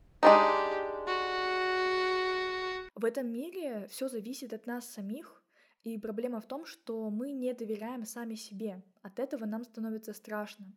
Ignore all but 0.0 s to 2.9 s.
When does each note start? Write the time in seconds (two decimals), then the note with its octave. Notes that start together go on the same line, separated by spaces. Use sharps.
0.23 G#3 D4 D#4 G4
1.07 F#4